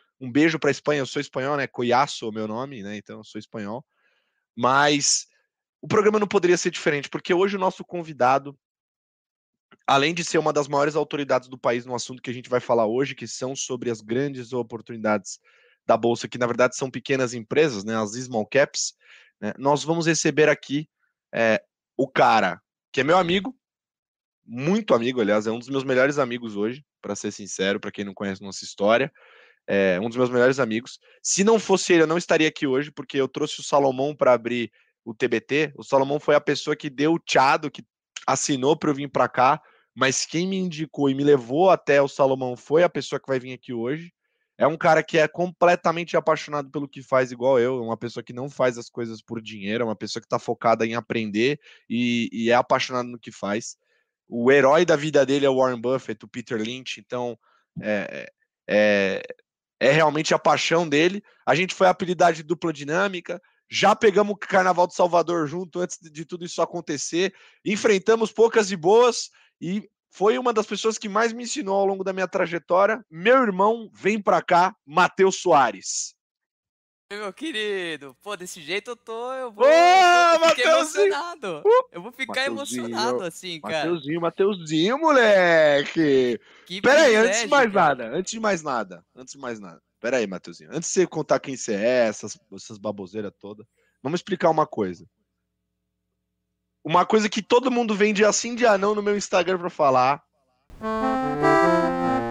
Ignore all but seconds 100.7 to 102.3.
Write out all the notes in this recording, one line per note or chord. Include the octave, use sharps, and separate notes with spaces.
A3
C4
D3
E4 G4
F3
C4
A#2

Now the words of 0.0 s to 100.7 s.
Um beijo para Espanha. Eu sou espanhol, né? Coiaço, meu nome, né? Então eu sou espanhol. Mas o programa não poderia ser diferente, porque hoje o nosso convidado, além de ser uma das maiores autoridades do país no assunto que a gente vai falar hoje, que são sobre as grandes oportunidades da bolsa, que na verdade são pequenas empresas, né? As small caps. Né, nós vamos receber aqui é, o cara que é meu amigo, muito amigo, aliás, é um dos meus melhores amigos hoje, para ser sincero, para quem não conhece nossa história é, um dos meus melhores amigos. Se não fosse ele, eu não estaria aqui hoje, porque eu trouxe o Salomão para abrir o TBT. O Salomão foi a pessoa que deu o tchado, que assinou para eu vir para cá, mas quem me indicou e me levou até o Salomão foi a pessoa que vai vir aqui hoje. É um cara que é completamente apaixonado pelo que faz, igual eu. É uma pessoa que não faz as coisas por dinheiro, é uma pessoa que está focada em aprender e, e, é apaixonado no que faz. O herói da vida dele é o Warren Buffett, o Peter Lynch. Então, é, é, é realmente a paixão dele. A gente foi apelidado de dupla dinâmica, já pegamos o Carnaval de Salvador junto antes de tudo isso acontecer, enfrentamos poucas e boas e foi uma das pessoas que mais me ensinou ao longo da minha trajetória. Meu irmão, vem pra cá, Matheus Soares. Meu querido, pô, desse jeito eu tô, eu vou, eu ficar emocionado. Uh, eu vou ficar emocionado assim, cara. Mateuzinho, Mateuzinho, moleque. Que Pera aí, antes de mais cara. nada, antes de mais nada, antes de mais nada. Pera aí, Mateuzinho, antes de você contar quem você é, essas, essas baboseiras todas, vamos explicar uma coisa. Uma coisa que todo mundo vem de assim de anão no meu Instagram pra falar.